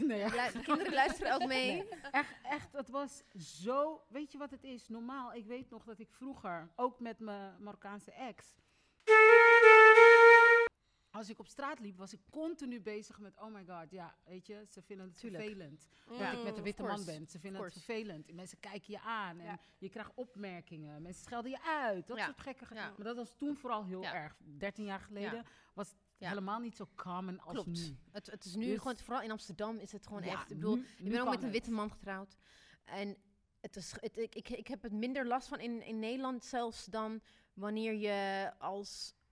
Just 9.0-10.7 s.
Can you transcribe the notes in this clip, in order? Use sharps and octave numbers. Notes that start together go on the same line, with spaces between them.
A4
A#4
A4
A#4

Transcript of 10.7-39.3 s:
als ik op straat liep, was ik continu bezig met: oh my god, ja, weet je, ze vinden het Tuurlijk. vervelend Mm. dat ik met een witte man ben. Ze vinden het vervelend. Mensen kijken je aan en Ja. je krijgt opmerkingen. Mensen schelden je uit. Dat Ja. soort gekke. ge- Ja. Maar dat was toen vooral heel Ja. erg. 13 jaar geleden Ja. was het Ja. helemaal niet zo common als Klopt. nu. Het, het is nu Dus- gewoon, vooral in Amsterdam is het gewoon Ja, echt. Ik bedoel, nu- ik ben ook met een witte man getrouwd. En het is, het, ik, ik, ik heb het minder last van in, in Nederland zelfs dan wanneer je als